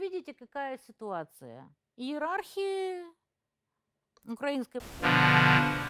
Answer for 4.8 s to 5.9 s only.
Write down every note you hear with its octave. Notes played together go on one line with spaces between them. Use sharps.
B2 D3 F3